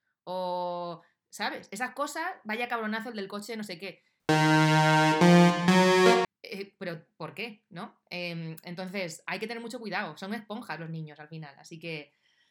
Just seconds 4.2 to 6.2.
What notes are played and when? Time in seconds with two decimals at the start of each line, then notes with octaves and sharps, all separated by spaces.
4.29 D#3
5.21 F3
5.68 F#3
6.06 A#3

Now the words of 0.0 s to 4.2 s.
O, ¿sabes? Esas cosas, vaya cabronazo el del coche, no sé qué.